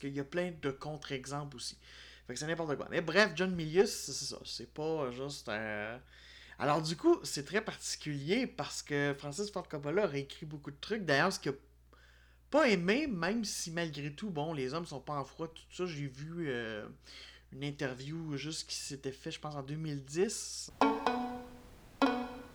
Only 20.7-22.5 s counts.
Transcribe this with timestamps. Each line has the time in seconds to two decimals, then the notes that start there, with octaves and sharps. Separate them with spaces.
20.81 A3 C#4
21.06 B3
22.02 C#4
22.06 B3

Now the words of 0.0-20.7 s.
qu'il y a plein de contre-exemples aussi. Fait que c'est n'importe quoi. Mais bref, John Milius, c'est ça. C'est pas juste. Alors, du coup, c'est très particulier parce que Francis Ford Coppola a écrit beaucoup de trucs. D'ailleurs, ce qu'il a pas aimé, même si malgré tout, bon, les hommes sont pas en froid, tout ça, j'ai vu euh, une interview juste qui s'était fait, je pense, en 2010.